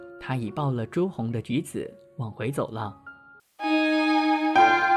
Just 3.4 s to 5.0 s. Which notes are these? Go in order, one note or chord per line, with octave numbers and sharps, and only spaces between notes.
D#4 G#5
F4 G5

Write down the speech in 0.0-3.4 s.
他已抱了朱红的橘子往回走了。